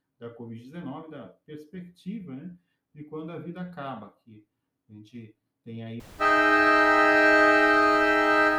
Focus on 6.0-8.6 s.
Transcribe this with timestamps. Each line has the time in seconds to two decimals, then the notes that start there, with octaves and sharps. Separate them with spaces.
6.20 D#4 G#4 D#5 E5 G5 E6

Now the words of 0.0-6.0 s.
da Covid-19, da perspectiva né, de quando a vida acaba, que a gente tem aí